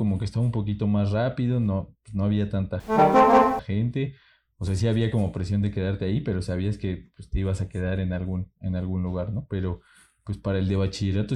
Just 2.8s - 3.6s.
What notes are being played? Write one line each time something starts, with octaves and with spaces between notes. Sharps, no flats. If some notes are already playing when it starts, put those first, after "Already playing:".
A3
D#3 G3
A3 C4
A#3
A3 C4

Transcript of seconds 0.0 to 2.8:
como que estaba un poquito más rápido, no, no había tanta